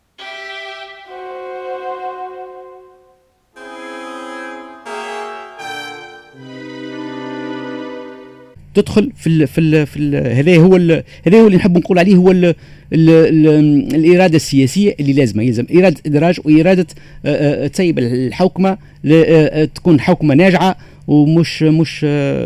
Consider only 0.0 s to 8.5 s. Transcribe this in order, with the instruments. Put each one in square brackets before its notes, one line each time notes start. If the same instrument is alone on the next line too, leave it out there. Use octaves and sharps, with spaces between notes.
[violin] G4 E5
[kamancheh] F#4 C5
[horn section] C4 C#4 E4 G#4
A#3 F#4 G#4 C#5 E5 G5
A#2 D3 A4 G5
[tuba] C3 [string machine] D#4 B4 B5
[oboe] D4